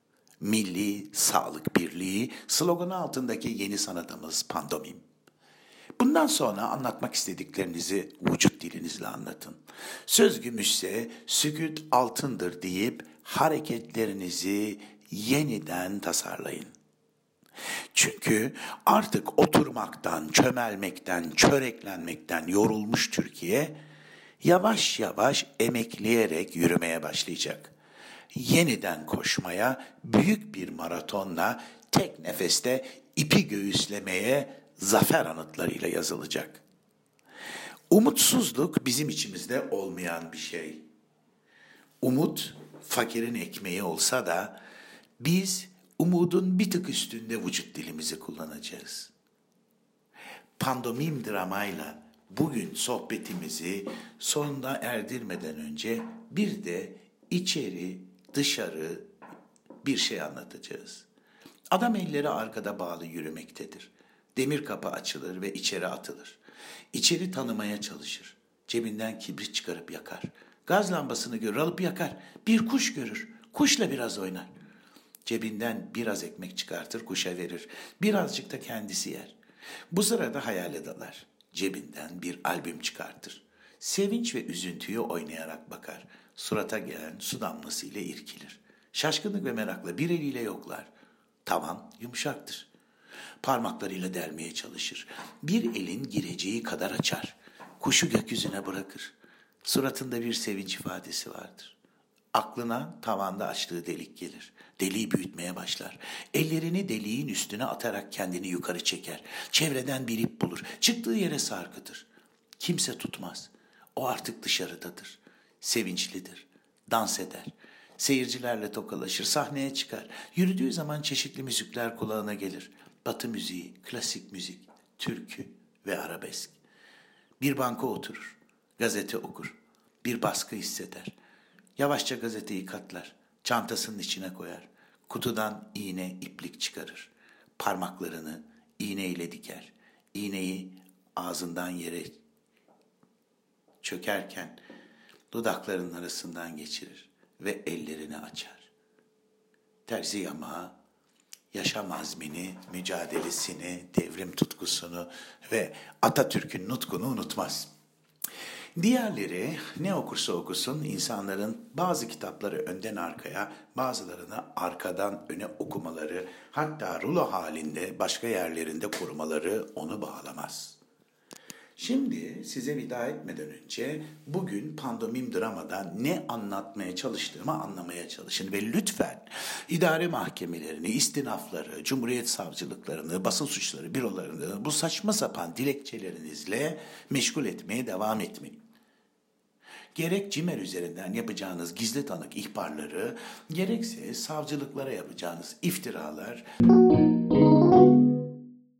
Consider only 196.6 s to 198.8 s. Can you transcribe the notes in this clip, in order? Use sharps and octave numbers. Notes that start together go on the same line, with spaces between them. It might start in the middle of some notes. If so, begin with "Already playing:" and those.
Already playing: A#2 F3 A#3
F#4
A#2 F3 A#3 D#4
D3 G#3 B3 D#4
D#4
D#4
F4
D3 G#3 B3 F#4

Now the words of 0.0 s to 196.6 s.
Milli Sağlık Birliği sloganı altındaki yeni sanatımız pandomim. Bundan sonra anlatmak istediklerinizi vücut dilinizle anlatın. Söz gümüşse sükut altındır deyip hareketlerinizi yeniden tasarlayın. Çünkü artık oturmaktan, çömelmekten, çöreklenmekten yorulmuş Türkiye yavaş yavaş emekleyerek yürümeye başlayacak. Yeniden koşmaya, büyük bir maratonla tek nefeste ipi göğüslemeye zafer anıtlarıyla yazılacak. Umutsuzluk bizim içimizde olmayan bir şey. Umut fakirin ekmeği olsa da biz umudun bir tık üstünde vücut dilimizi kullanacağız. Pandomim dramayla bugün sohbetimizi sonuna erdirmeden önce bir de içeri dışarı bir şey anlatacağız. Adam elleri arkada bağlı yürümektedir. Demir kapı açılır ve içeri atılır. İçeri tanımaya çalışır. Cebinden kibrit çıkarıp yakar. Gaz lambasını görür alıp yakar. Bir kuş görür. Kuşla biraz oynar. Cebinden biraz ekmek çıkartır kuşa verir. Birazcık da kendisi yer. Bu sırada hayale dalar. Cebinden bir albüm çıkartır. Sevinç ve üzüntüyü oynayarak bakar. Surata gelen su damlası ile irkilir. Şaşkınlık ve merakla bir eliyle yoklar. Tavan yumuşaktır. Parmaklarıyla delmeye çalışır. Bir elin gireceği kadar açar. Kuşu gökyüzüne bırakır. Suratında bir sevinç ifadesi vardır. Aklına tavanda açtığı delik gelir. Deliği büyütmeye başlar. Ellerini deliğin üstüne atarak kendini yukarı çeker. Çevreden bir ip bulur. Çıktığı yere sarkıtır. Kimse tutmaz. O artık dışarıdadır. Sevinçlidir. Dans eder. Seyircilerle tokalaşır, sahneye çıkar. Yürüdüğü zaman çeşitli müzikler kulağına gelir. Batı müziği, klasik müzik, türkü ve arabesk. Bir banka oturur, gazete okur, bir baskı hisseder. Yavaşça gazeteyi katlar, çantasının içine koyar. Kutudan iğne, iplik çıkarır. Parmaklarını iğneyle diker. İğneyi ağzından yere çökerken dudaklarının arasından geçirir ve ellerini açar. Terzi yamağı yaşam azmini, mücadelesini, devrim tutkusunu ve Atatürk'ün nutkunu unutmaz. Diğerleri ne okursa okusun insanların bazı kitapları önden arkaya, bazılarını arkadan öne okumaları, hatta rulo halinde başka yerlerinde korumaları onu bağlamaz.'' Şimdi size veda etmeden önce bugün pandomim dramadan ne anlatmaya çalıştığımı anlamaya çalışın ve lütfen idare mahkemelerini, istinafları, cumhuriyet savcılıklarını, basın suçları bürolarını bu saçma sapan dilekçelerinizle meşgul etmeye devam etmeyin. Gerek CİMER üzerinden yapacağınız gizli tanık ihbarları, gerekse savcılıklara yapacağınız iftiralar